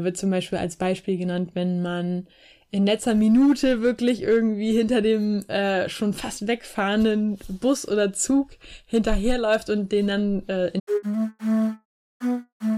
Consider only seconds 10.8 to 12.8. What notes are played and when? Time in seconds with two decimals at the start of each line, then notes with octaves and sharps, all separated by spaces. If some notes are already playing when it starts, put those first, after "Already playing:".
10.88 G#4
11.04 G#3
11.14 A3
11.41 A3
12.22 B3
12.61 A3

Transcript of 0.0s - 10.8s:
wird zum Beispiel als Beispiel genannt, wenn man in letzter Minute wirklich irgendwie hinter dem äh, schon fast wegfahrenden Bus oder Zug hinterherläuft und den dann äh, in